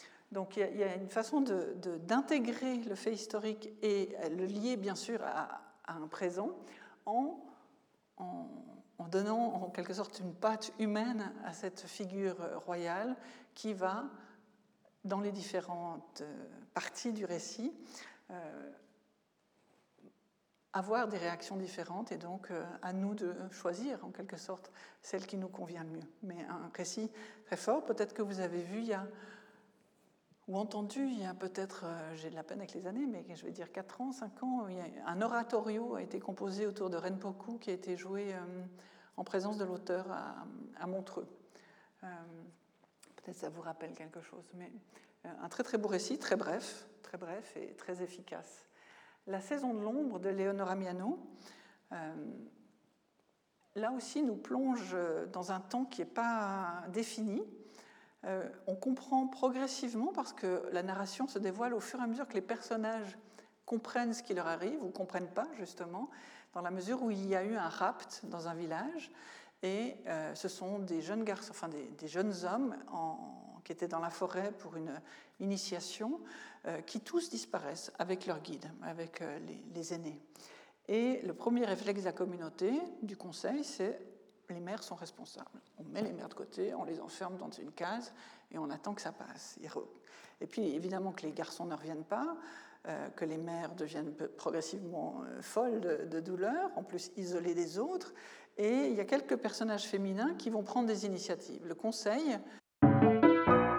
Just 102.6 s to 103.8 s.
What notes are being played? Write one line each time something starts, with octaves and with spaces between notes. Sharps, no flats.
A2 C#3
A3 F5
E4 B4
A#1 B4 D#6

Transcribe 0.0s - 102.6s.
Donc il y, a une façon d'intégrer le fait historique et le lier bien sûr à, un présent en, en, donnant en quelque sorte une patte humaine à cette figure royale qui va, dans les différentes parties du récit, avoir des réactions différentes et donc euh, à nous de choisir en quelque sorte celle qui nous convient le mieux. Mais un récit très fort, peut-être que vous avez vu ou entendu il y a peut-être, euh, j'ai de la peine avec les années, mais je vais dire 4 ans, 5 ans, un oratorio a été composé autour de Renpoku qui a été joué euh, en présence de l'auteur à, Montreux. peut-être ça vous rappelle quelque chose, mais un très très beau récit, très bref, très bref et très efficace. La saison de l'ombre de Leonora Miano, euh, là aussi, nous plonge dans un temps qui n'est pas défini. Euh, on comprend progressivement, parce que la narration se dévoile au fur et à mesure que les personnages comprennent ce qui leur arrive ou comprennent pas, justement, dans la mesure où il y a eu un rapt dans un village. Et euh, ce sont des jeunes garçons, enfin des, jeunes hommes qui étaient dans la forêt pour une initiation, euh, qui tous disparaissent avec leur guide, avec euh, les, aînés. Et le premier réflexe de la communauté, du conseil, c'est les mères sont responsables. On met les mères de côté, on les enferme dans une case et on attend que ça passe. Et puis évidemment que les garçons ne reviennent pas, que les mères deviennent progressivement euh, folles de, douleur, en plus isolées des autres. Et il y a quelques personnages féminins qui vont prendre des initiatives. Le conseil